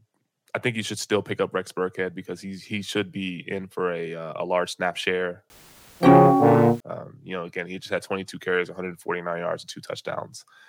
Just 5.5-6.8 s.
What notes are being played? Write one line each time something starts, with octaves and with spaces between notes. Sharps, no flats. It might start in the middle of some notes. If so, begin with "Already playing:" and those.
C#3 F3 C#4 F#4 G5
A#2 D3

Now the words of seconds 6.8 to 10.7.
Um, you know, again, he just had 22 carries, 149 yards, and two touchdowns